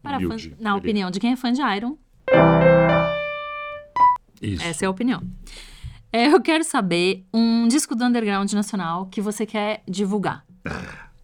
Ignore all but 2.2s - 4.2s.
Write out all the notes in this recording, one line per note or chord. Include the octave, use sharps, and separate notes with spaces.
C5
C2 C3 E3 D5
C5
D5
B5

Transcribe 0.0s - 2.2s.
Humilde. fãs- na Ele- opinião de quem é fã de Iron,